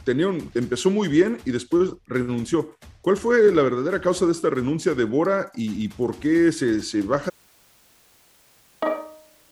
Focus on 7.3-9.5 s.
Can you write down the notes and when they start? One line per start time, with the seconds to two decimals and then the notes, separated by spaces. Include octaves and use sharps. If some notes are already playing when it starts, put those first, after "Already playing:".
8.82 D#4 D5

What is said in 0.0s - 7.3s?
Tenía empezó muy bien y después renunció. ¿Cuál fue la verdadera causa de esta renuncia de Bora y, por qué se, baja